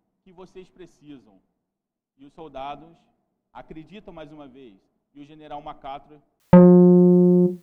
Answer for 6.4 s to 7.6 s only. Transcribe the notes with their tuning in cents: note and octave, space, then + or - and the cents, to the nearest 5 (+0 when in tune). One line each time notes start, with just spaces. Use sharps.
F3 +40